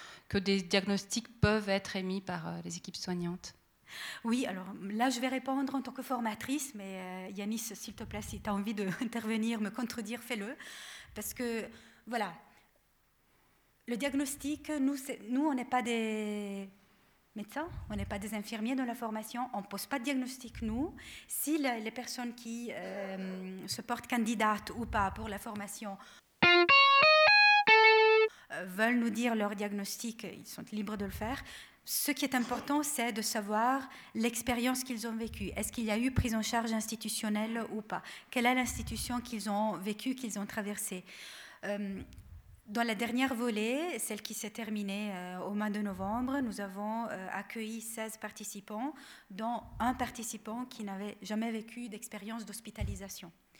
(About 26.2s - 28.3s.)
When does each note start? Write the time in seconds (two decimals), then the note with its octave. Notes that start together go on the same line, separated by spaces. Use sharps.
26.44 F4
26.70 C#5
27.03 D#5
27.28 G#5
27.68 A4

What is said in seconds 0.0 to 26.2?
que des diagnostics peuvent être émis par les équipes soignantes? Oui, alors là, je vais répondre en tant que formatrice, mais Yanis, s'il te plaît, si tu as envie d'intervenir, me contredire, fais-le. Parce que, voilà, le diagnostic, nous, nous on n'est pas des médecins, on n'est pas des infirmiers dans la formation, on ne pose pas de diagnostic, nous. Si les personnes qui euh, se portent candidates ou pas pour la formation